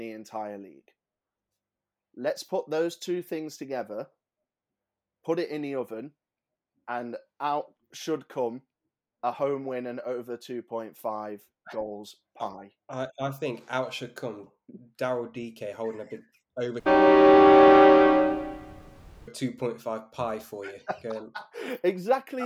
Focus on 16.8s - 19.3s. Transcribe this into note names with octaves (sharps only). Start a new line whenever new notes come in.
F#3 G3 C#4 D#4 G4